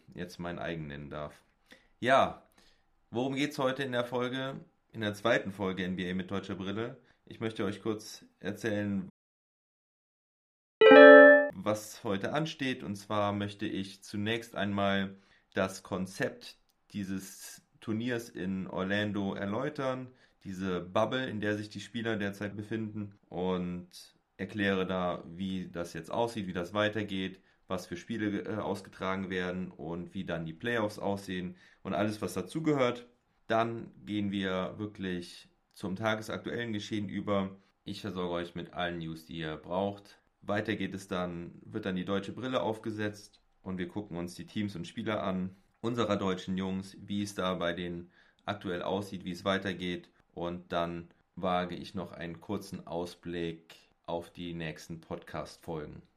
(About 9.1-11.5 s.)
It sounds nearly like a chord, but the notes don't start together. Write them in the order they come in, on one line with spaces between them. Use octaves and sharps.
A4 C5 C#4 D5